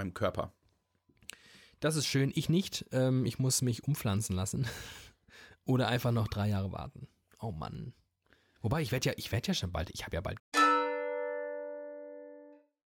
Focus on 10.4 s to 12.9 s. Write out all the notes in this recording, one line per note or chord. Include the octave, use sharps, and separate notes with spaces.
D4 B4 A#5 E6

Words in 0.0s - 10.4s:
meinem Körper. Das ist schön. Ich nicht. Ähm, ich muss mich umpflanzen lassen. Oder einfach noch drei Jahre warten. Oh Mann. Wobei, ich werde ja, ich werde ja schon bald, ich habe ja bald